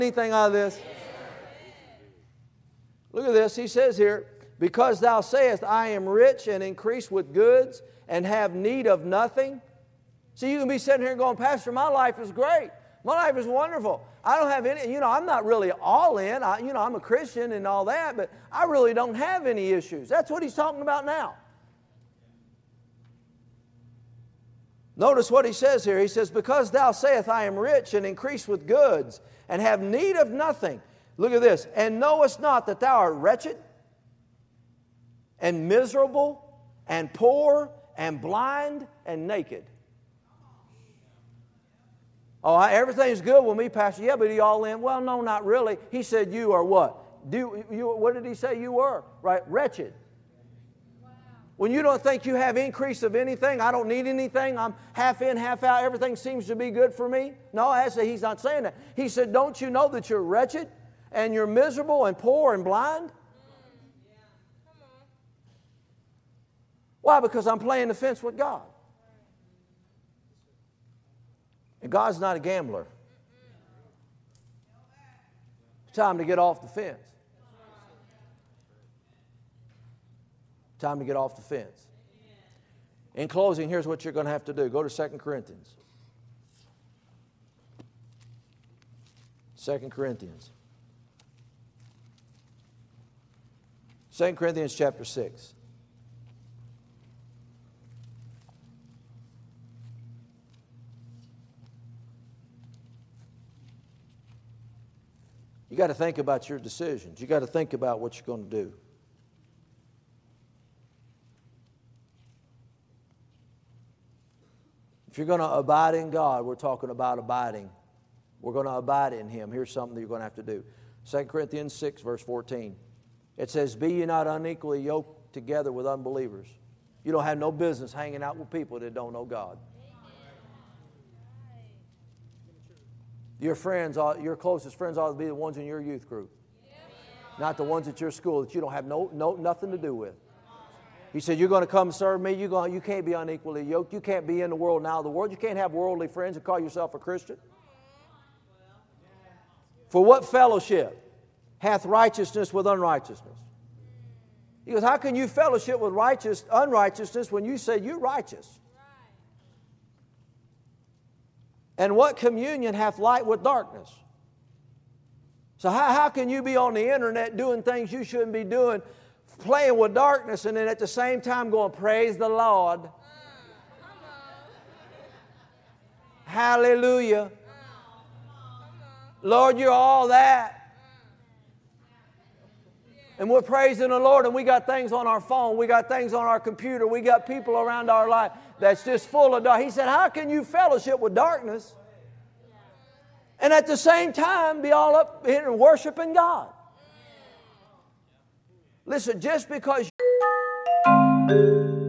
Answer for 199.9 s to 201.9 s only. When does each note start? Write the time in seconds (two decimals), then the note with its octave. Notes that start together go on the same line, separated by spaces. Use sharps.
200.00 B4
200.21 G#5 D#6 A6
200.66 F5
200.84 D3 G#3 C4 F5 C6 F6
201.28 D3 G4 G#4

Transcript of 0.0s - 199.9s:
anything out of this? Look at this. He says here, because thou sayest, I am rich and increase with goods and have need of nothing. See, you can be sitting here going, Pastor, my life is great. My life is wonderful. I don't have any, you know, I'm not really all in. I, you know, I'm a Christian and all that, but I really don't have any issues. That's what he's talking about now. Notice what he says here. He says, Because thou sayest, I am rich and increase with goods and have need of nothing. Look at this. And knowest not that thou art wretched and miserable and poor and blind and naked. Oh, everything's good with me, Pastor. Yeah, but he all in. Well, no, not really. He said, You are what? Do you, what did he say you were? Right? Wretched. When you don't think you have increase of anything, I don't need anything, I'm half in, half out, everything seems to be good for me. No, I say he's not saying that. He said, Don't you know that you're wretched and you're miserable and poor and blind? Why? Because I'm playing the fence with God. And God's not a gambler. Time to get off the fence. Time to get off the fence. In closing, here's what you're going to have to do go to 2 Corinthians. 2 Corinthians. 2 Corinthians chapter 6. You got to think about your decisions. You got to think about what you're going to do. If you're going to abide in God, we're talking about abiding. We're going to abide in Him. Here's something that you're going to have to do 2 Corinthians 6, verse 14. It says, Be ye not unequally yoked together with unbelievers. You don't have no business hanging out with people that don't know God. Your friends, your closest friends ought to be the ones in your youth group, not the ones at your school that you don't have no, no, nothing to do with. He said, You're going to come serve me. You're going, you can't be unequally yoked. You can't be in the world now the world. You can't have worldly friends and call yourself a Christian. For what fellowship hath righteousness with unrighteousness? He goes, How can you fellowship with righteous unrighteousness when you say you're righteous? And what communion hath light with darkness? So, how, how can you be on the internet doing things you shouldn't be doing playing with darkness and then at the same time going, Praise the Lord. Hallelujah. Lord, you're all that. And we're praising the Lord, and we got things on our phone, we got things on our computer, we got people around our life that's just full of dark. He said, How can you fellowship with darkness and at the same time be all up here worshiping God? Listen, just because